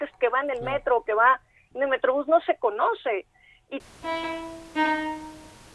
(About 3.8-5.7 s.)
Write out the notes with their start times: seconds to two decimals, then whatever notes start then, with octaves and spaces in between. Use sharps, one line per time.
4.04 E4
4.76 D#4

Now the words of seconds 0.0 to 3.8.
que, que va en el metro o que va en el metrobús no se conoce. Y